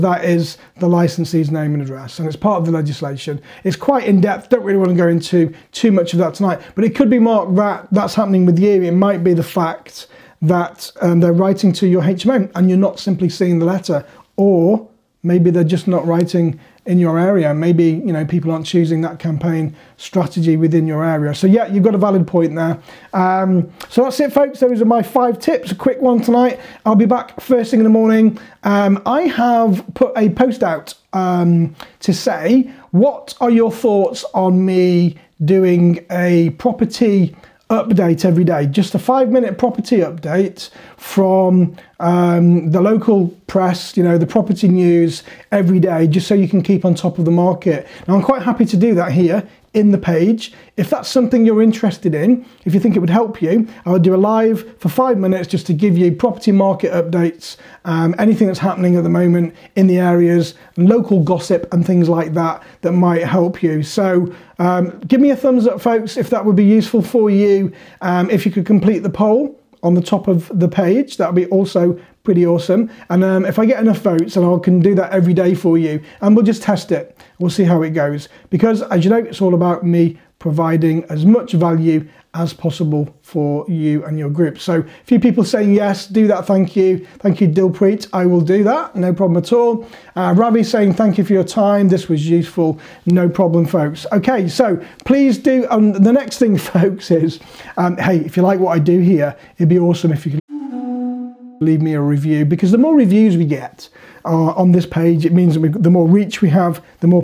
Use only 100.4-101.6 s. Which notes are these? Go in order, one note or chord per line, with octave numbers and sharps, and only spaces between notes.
D4
C#4
B3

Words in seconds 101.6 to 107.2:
leave me a review because the more reviews we get, uh, on this page, it means that we, the more reach we have, the more